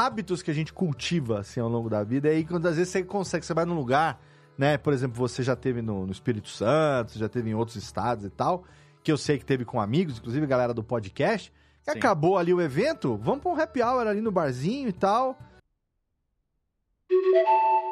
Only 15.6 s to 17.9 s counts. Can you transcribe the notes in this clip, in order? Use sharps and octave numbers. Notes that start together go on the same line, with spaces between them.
F#4
F#4
E5
A5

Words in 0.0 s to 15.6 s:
hábitos que a gente cultiva assim ao longo da vida, e aí quando às vezes você consegue, você vai num lugar, né? Por exemplo, você já teve no, no Espírito Santo, já teve em outros estados e tal, que eu sei que teve com amigos, inclusive galera do podcast. Acabou ali o evento, vamos pra um happy hour ali no barzinho e tal,